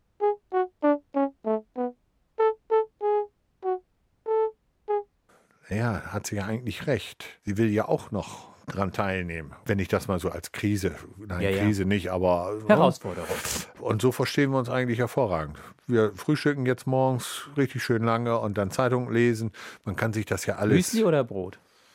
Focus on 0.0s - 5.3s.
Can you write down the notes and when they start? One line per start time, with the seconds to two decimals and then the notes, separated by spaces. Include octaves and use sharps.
0.21 G#4
0.52 F#4
0.83 D4
1.15 C#4
1.46 A3
1.77 B3
2.39 A4
2.71 A4
3.02 G#4
3.64 F#4
4.27 A4
4.88 G#4